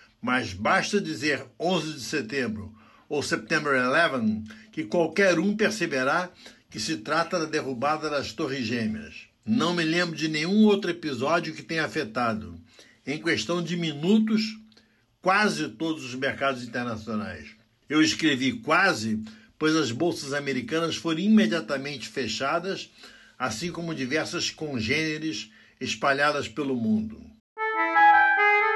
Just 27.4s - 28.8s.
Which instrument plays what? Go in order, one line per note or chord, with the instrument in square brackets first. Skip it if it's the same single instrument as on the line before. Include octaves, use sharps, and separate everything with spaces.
[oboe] A4
E4
G#5
G5
G#4
A4